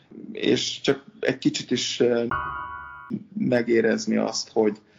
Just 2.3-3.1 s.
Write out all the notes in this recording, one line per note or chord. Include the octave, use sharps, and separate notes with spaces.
B5 C#6 D#6 F6 F#6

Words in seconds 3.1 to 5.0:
megérezni azt, hogy